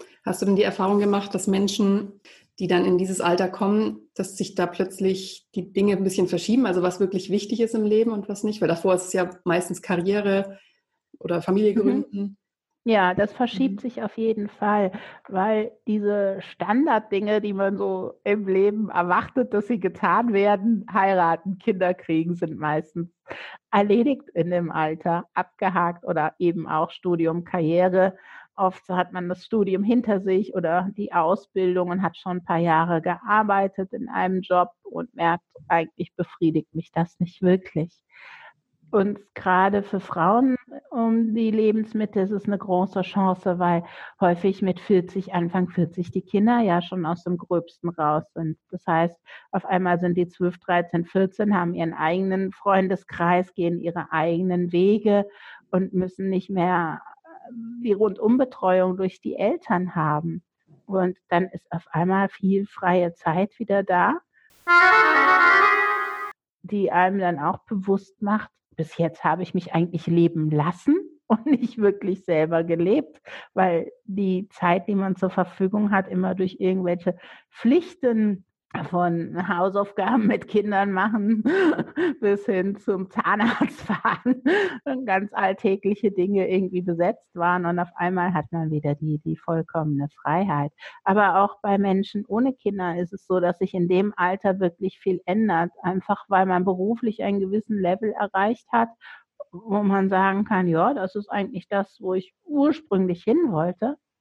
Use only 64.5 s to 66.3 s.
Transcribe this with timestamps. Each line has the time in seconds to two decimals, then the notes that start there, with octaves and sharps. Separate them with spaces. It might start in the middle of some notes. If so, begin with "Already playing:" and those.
64.68 F4
64.80 F#4
64.91 A4
65.03 D#4
65.14 C#4
65.26 F#4
65.39 F4
65.49 G4
65.61 G#4